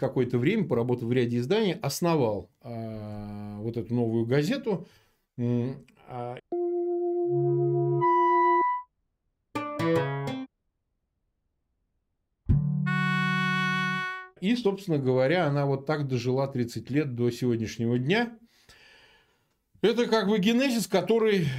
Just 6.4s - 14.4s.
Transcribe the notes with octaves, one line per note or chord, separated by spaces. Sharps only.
F4
C#3
B5
D4
E3
C#3
C4
D3 F#3
F#4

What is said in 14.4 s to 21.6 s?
и, собственно говоря, она вот так дожила 30 лет до сегодняшнего дня. Это как бы генезис, который,